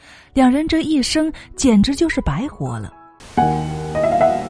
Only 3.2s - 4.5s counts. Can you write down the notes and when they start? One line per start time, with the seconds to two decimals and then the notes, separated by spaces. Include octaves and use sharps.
3.37 D#2 D#3 F#5 G#5
3.95 D#5
4.03 E5
4.12 F5
4.21 E5 F#5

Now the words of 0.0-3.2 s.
两人这一生简直就是白活了。